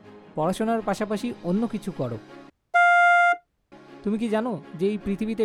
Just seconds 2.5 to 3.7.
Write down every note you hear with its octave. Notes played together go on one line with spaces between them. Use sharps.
F5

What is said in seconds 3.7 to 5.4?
তুমি কি জানো যে এই পৃথিবীতে